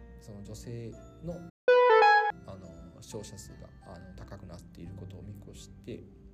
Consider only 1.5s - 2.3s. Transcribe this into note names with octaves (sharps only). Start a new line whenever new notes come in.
B4
A4
G#5